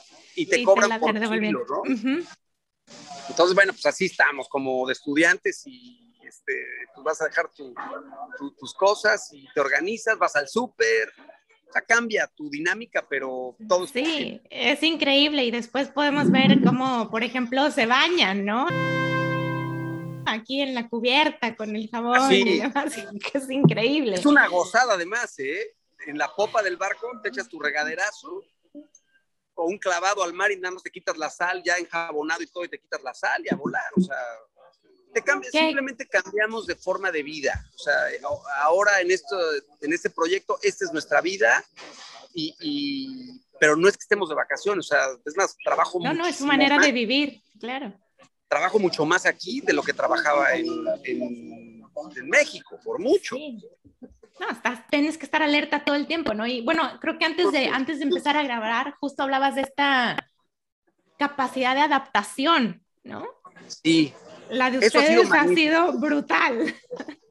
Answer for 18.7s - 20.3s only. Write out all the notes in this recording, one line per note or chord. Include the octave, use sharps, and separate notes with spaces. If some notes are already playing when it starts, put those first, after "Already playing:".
Already playing: C3 E3 C5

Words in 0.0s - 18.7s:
y te cobran por kilo, ¿no? Entonces, bueno, pues así estamos como de estudiantes y este, pues vas a dejar tus cosas y te organizas, vas al súper, o sea, cambia tu dinámica, pero todo Sí, es increíble. Y después podemos ver cómo, por ejemplo, se bañan, ¿no?